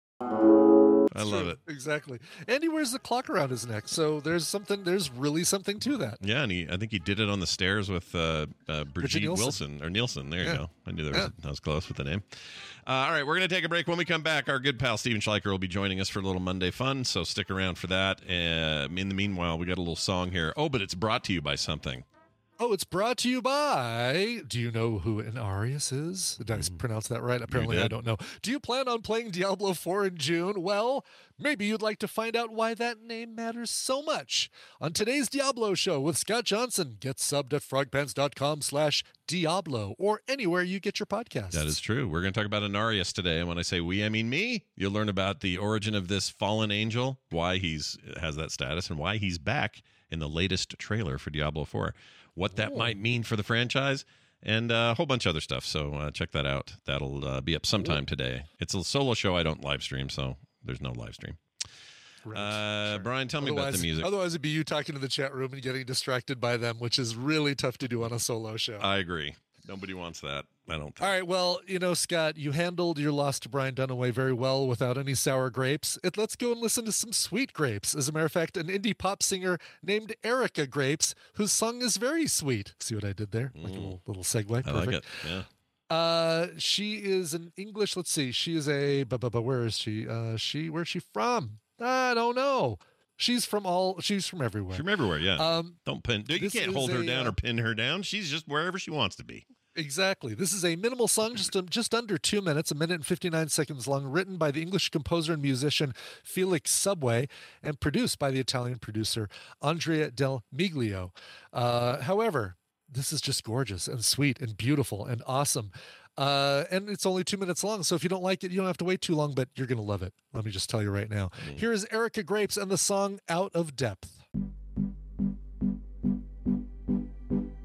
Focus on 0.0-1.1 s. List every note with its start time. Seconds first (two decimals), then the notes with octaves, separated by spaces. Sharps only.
0.20 B2
0.31 A2
0.41 C#3